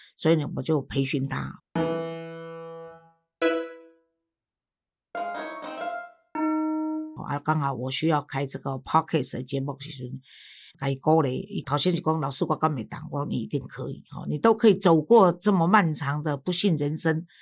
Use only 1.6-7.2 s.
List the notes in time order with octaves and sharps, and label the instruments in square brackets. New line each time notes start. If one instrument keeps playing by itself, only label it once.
[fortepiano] E3
[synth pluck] E4 B4 E6 G#6
[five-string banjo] G#3 F5
D#4 E4 F#4 C#5
C4 C#4 D#4
E5 F5
[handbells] D#4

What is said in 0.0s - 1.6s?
所以呢，我就培训他。